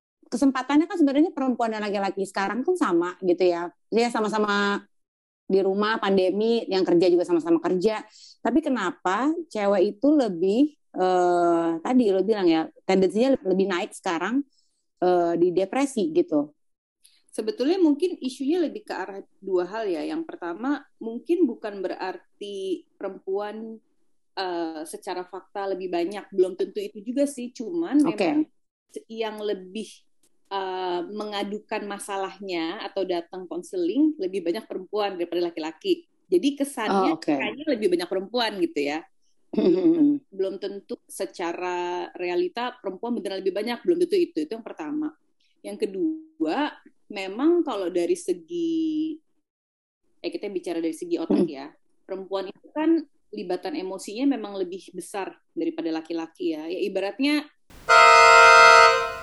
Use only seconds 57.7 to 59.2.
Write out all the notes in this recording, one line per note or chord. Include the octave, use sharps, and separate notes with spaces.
A#4 C5 E5 F5 D#6 F#6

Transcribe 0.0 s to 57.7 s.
kesempatannya kan sebenarnya perempuan dan laki-laki sekarang kan sama gitu ya. Dia sama-sama di rumah pandemi, yang kerja juga sama-sama kerja. Tapi kenapa cewek itu lebih eh, tadi lo bilang ya tendensinya lebih naik sekarang eh, di depresi gitu. Sebetulnya mungkin isunya lebih ke arah dua hal ya. Yang pertama mungkin bukan berarti perempuan eh, secara fakta lebih banyak, belum tentu itu juga sih. Cuman Oke. memang yang lebih eh, mengadukan masalahnya atau datang konseling lebih banyak perempuan daripada laki-laki. Jadi kesannya Oh, oke. kayaknya lebih banyak perempuan gitu ya. belum tentu secara realita perempuan beneran lebih banyak belum tentu itu itu yang pertama yang kedua memang kalau dari segi eh kita bicara dari segi otak ya perempuan itu kan libatan emosinya memang lebih besar daripada laki-laki ya ya ibaratnya